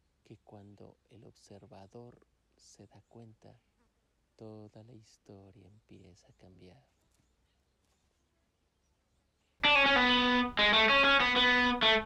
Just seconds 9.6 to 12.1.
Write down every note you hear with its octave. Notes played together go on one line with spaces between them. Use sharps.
D4
C#4
C#4
B3
G#3
A3
C#4
C#4
B3
B3
A3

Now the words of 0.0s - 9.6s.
que cuando el observador se da cuenta, toda la historia empieza a cambiar.